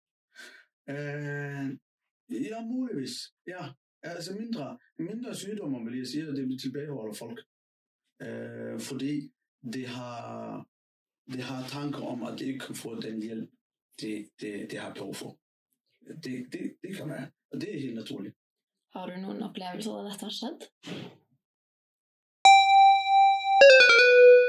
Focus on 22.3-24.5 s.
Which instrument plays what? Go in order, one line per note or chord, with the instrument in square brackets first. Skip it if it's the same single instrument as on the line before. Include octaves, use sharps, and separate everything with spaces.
[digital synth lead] G5
C#5
C5
B4
A#4
B4